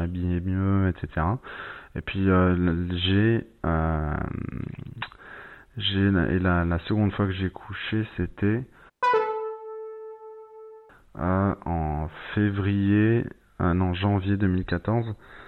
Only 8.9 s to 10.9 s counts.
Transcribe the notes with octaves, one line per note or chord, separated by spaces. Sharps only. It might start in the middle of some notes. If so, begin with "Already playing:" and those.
B4
A4